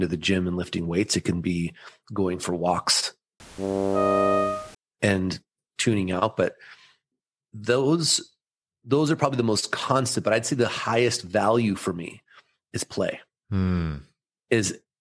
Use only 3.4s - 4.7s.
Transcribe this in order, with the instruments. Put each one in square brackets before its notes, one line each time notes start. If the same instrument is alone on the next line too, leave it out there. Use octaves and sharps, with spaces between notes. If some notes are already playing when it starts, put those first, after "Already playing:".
[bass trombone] G2
[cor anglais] D#5